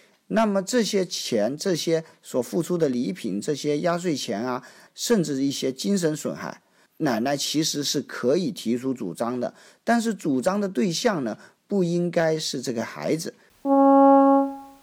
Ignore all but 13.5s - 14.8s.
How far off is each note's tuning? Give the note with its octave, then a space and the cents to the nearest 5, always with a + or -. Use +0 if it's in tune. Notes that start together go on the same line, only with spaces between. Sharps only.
C#4 -15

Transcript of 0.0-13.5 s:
那么这些钱，这些所付出的礼品，这些压岁钱啊，甚至一些精神损害，奶奶其实是可以提出主张的。但是主张的对象呢，不应该是这个孩子。